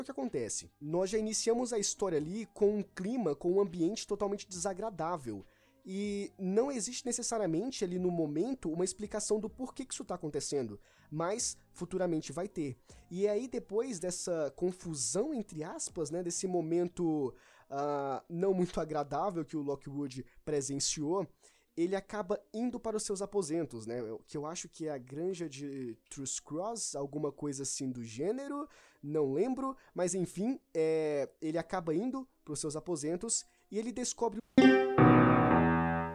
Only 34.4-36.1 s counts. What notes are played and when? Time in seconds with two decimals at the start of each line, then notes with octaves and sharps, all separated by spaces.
34.58 C4 G4
34.98 A1 B2 D#3
35.51 E2